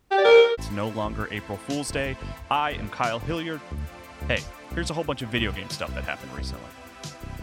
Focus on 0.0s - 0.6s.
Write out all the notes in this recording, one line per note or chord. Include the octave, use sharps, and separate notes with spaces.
G4
D5
A#4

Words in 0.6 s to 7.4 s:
It's no longer April Fool's Day. I am Kyle Hilliard. Hey, here's a whole bunch of video game stuff that happened recently.